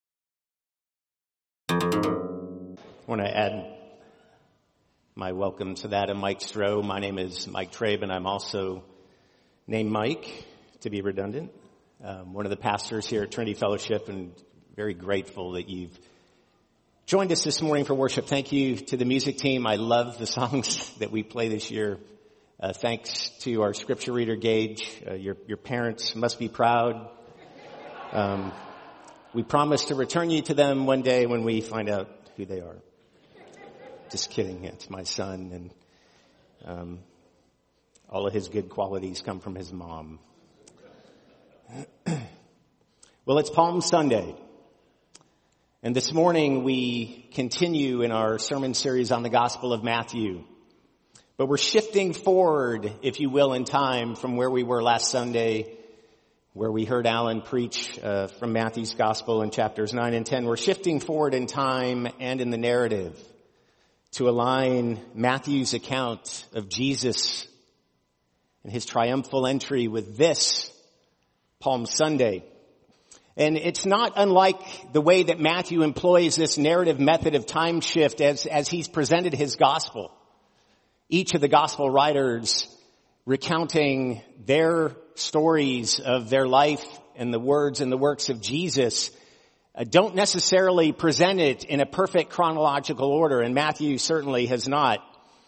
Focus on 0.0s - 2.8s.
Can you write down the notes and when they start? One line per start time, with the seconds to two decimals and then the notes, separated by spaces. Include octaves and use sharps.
1.69 F2
1.80 F2
1.92 G#2
2.03 F#2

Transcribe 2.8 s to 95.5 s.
want to add my welcome to that of Mike Stroh. My name is Mike Trabe, and I'm also named Mike, to be redundant. Um, one of the pastors here at Trinity Fellowship, and very grateful that you've joined us this morning for worship. Thank you to the music team. I love the songs that we play this year. Uh, thanks to our scripture reader, Gage. Uh, your, your parents must be proud. Um, we promise to return you to them one day when we find out who they are. Just kidding. It's my son and, um, all of his good qualities come from his mom. well, it's Palm Sunday. And this morning we continue in our sermon series on the Gospel of Matthew. But we're shifting forward, if you will, in time from where we were last Sunday where we heard Alan preach uh, from Matthew's Gospel in chapters 9 and 10. We're shifting forward in time and in the narrative to align Matthew's account of Jesus and his triumphal entry with this Palm Sunday. And it's not unlike the way that Matthew employs this narrative method of time shift as, as he's presented his gospel. Each of the gospel writers recounting their stories of their life and the words and the works of Jesus uh, don't necessarily present it in a perfect chronological order, and Matthew certainly has not.